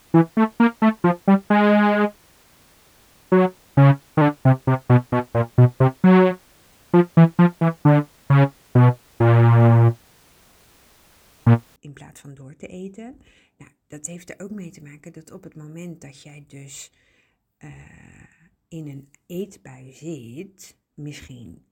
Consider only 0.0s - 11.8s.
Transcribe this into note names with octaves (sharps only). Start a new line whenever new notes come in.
E3
A3
A#3
A3
F3
G3
G#3
F#3
C#3
D#3
D3
C3
C3
B2
B2
A#2
B2
C3
F#3
F3
E3
F3
E3
D3
C#3
B2
A#2
A#2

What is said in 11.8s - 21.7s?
in plaats van door te eten. Nou, dat heeft er ook mee te maken dat op het moment dat jij dus uh, in een eetbui zit, misschien